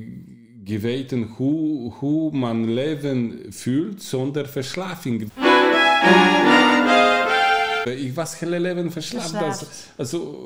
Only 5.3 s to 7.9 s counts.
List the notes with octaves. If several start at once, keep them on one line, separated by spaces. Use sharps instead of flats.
C4 D4 E4 F#4 B4 G#5
E5 G#5
F#3 G3 D4 F4 G#5 A#5
D#3 B3 D4 F5 A#5
G#4 C5 D#5 F5
A4 F5 G5